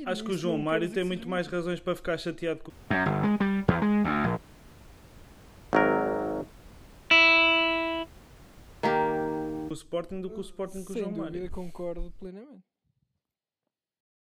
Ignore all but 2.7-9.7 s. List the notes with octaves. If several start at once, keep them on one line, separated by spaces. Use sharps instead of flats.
F#2
G1
G#3
G3
E2
G#3
D2
A#1
G#1 F#3 A#4
E4
D#3 A#3 G4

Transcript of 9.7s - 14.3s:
o Sporting do que o Sporting com o Sem João dúvida, Mário. concordo plenamente.